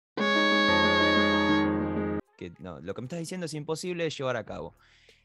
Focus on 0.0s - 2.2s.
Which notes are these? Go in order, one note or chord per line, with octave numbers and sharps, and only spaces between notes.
G#3 C#5
D#4
G#3
F2
G#3
D#4
G#3
D#4
D#3
F2
G#3
G#3